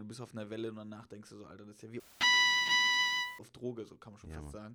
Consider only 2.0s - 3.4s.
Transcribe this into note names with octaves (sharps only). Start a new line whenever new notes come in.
B5
B5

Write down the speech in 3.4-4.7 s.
auf Droge, so kann man schon Ja, fast Mann.